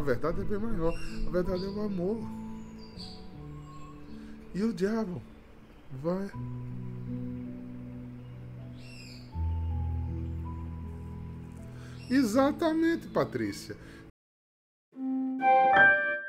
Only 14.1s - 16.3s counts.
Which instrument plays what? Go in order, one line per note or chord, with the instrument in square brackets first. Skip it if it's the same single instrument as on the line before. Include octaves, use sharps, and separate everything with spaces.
[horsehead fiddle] C4
C5 G5
[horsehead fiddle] D5 [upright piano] G6 A6